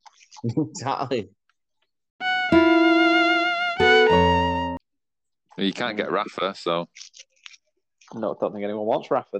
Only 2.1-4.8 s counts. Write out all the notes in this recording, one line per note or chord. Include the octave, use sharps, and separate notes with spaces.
F#5
E4 F4 F5
B3 F#4 A4 B4 F#5
F2 C#5 A#5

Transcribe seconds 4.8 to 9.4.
You can't get Rafa, so No, I don't think anyone wants Rafa